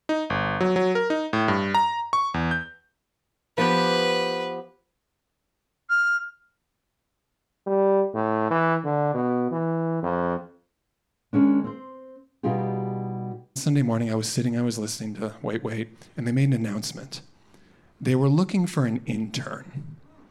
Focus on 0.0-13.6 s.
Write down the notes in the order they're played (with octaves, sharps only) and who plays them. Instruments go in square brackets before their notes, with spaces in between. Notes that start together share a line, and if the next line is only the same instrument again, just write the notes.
[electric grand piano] D#4
G1
F#3
F#3
A#4
D#4
A2
G2
A#5
C#6
E2
G6
[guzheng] F3 B3 G4 [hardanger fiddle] B4
[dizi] F6
[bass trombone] G3
A2
E3
D3
B2
E3
F2
[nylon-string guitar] D#3 G#3 C#4 D4
C4 C5
B2 G3 D#4 F4 G4 G#4